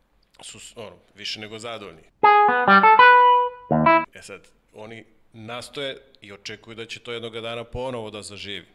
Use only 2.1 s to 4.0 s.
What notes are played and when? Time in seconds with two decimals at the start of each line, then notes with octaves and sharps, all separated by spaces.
2.23 G#4
2.48 B3
2.68 G3
2.83 A4
2.99 B4
3.71 D#2
3.86 E4